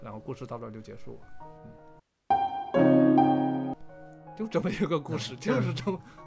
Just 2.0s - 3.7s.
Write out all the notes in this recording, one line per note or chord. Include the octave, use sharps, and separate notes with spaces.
G5
C#3 F3 C4 D#4 C#5
G5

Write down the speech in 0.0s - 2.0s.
然后故事到这儿就结束了，